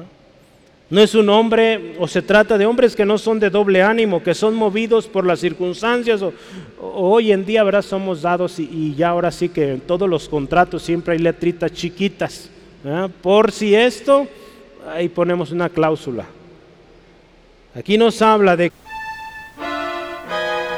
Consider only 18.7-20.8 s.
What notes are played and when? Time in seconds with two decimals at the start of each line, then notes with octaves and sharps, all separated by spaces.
18.87 A5
19.59 D4 F4 E5
20.26 F3 B4 D#5 G#5